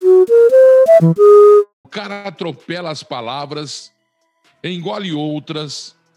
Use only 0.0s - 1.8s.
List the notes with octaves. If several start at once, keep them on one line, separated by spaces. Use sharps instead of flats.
F#4
A#4
C5
E5
E3
G#4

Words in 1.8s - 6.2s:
cara atropela as palavras, engole outras